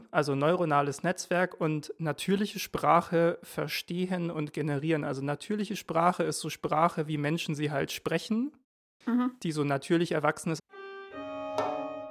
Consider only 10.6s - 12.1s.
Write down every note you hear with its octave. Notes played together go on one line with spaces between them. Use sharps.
G4
C#4 D#5
D3